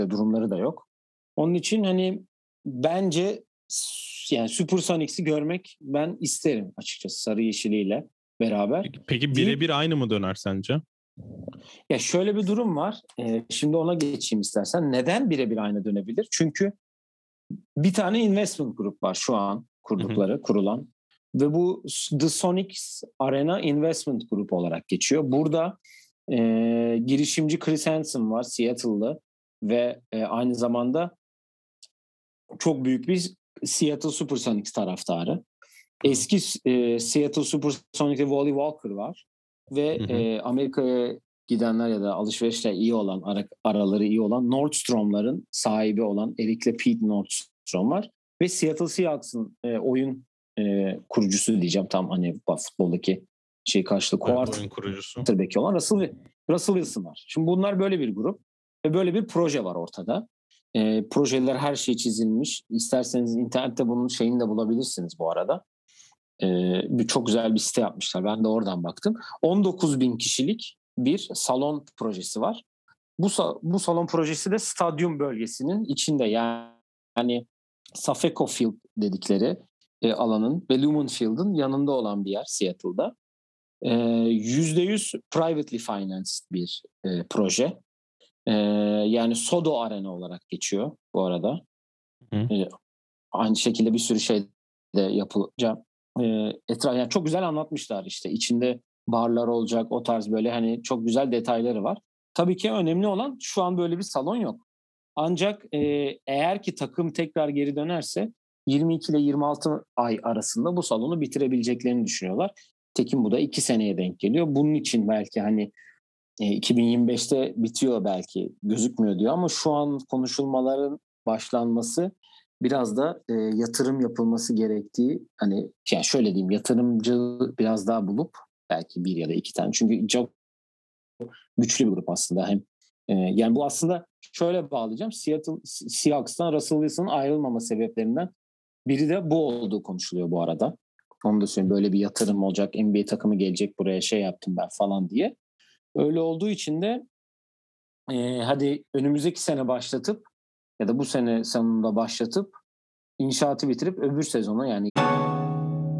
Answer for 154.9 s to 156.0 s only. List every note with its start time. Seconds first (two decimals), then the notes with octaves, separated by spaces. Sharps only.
154.97 D#2 C#3 B3 C#5 A5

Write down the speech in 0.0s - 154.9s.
de durumları da yok. Onun için hani bence yani Supersonics'i görmek ben isterim açıkçası sarı yeşiliyle beraber. Peki, peki birebir aynı mı döner sence? Ya şöyle bir durum var. Ee, şimdi ona geçeyim istersen. Neden birebir aynı dönebilir? Çünkü bir tane investment grup var şu an kurdukları, kurulan. Ve bu The Sonics Arena Investment Group olarak geçiyor. Burada e, girişimci Chris Hansen var, Seattle'lı ve e, aynı zamanda çok büyük bir Seattle Supersonics taraftarı. Eski e, Seattle Supersonic'te Wally Walker var ve Hı hı. e, Amerika'ya gidenler ya da alışverişle iyi olan ara- araları iyi olan Nordstrom'ların sahibi olan Eric'le Pete Nordstrom var ve Seattle Seahawks'ın e, oyun e, kurucusu diyeceğim tam hani futboldaki şey karşılığı Evet, oyun kurucusu. olan Russell, Russell Wilson var. Şimdi bunlar böyle bir grup ve böyle bir proje var ortada. E, projeler her şey çizilmiş. İsterseniz internette bunun şeyini de bulabilirsiniz bu arada. E, bir çok güzel bir site yapmışlar. Ben de oradan baktım. 19 bin kişilik bir salon projesi var. Bu bu salon projesi de stadyum bölgesinin içinde yani Safeco Field dedikleri e, alanın ve Lumen Field'ın yanında olan bir yer Seattle'da. E, %100 privately financed bir e, proje. E, yani Sodo Arena olarak geçiyor bu arada. Hı. E, aynı şekilde bir sürü şey de yapılacak. E, etraf, yani çok güzel anlatmışlar işte. içinde barlar olacak o tarz böyle hani çok güzel detayları var. Tabii ki önemli olan şu an böyle bir salon yok. Ancak e, eğer ki takım tekrar geri dönerse 22 ile 26 ay arasında bu salonu bitirebileceklerini düşünüyorlar. Tekin bu da 2 seneye denk geliyor. Bunun için belki hani e, 2025'te bitiyor belki gözükmüyor diyor ama şu an konuşulmaların başlanması biraz da e, yatırım yapılması gerektiği hani yani şöyle diyeyim yatırımcı biraz daha bulup belki bir ya da iki tane çünkü çok güçlü bir grup aslında hem e, yani bu aslında şöyle bağlayacağım Seattle Seahawks'tan Russell Wilson'ın ayrılmama sebeplerinden biri de bu olduğu konuşuluyor bu arada. Onu da söyleyeyim böyle bir yatırım olacak NBA takımı gelecek buraya şey yaptım ben falan diye. Öyle olduğu için de e, hadi önümüzdeki sene başlatıp ya da bu sene sonunda başlatıp inşaatı bitirip öbür sezona yani